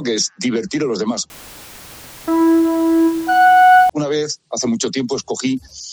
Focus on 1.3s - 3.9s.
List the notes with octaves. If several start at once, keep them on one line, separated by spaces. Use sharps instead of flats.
E4
F#5 F#6